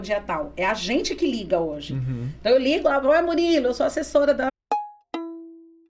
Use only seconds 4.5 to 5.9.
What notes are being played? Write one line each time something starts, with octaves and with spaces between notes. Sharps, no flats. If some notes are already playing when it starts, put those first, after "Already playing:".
G#5
E4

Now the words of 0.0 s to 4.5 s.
dia tal. É a gente que liga hoje. Então eu ligo, ah, oi Murilo, eu sou assessora da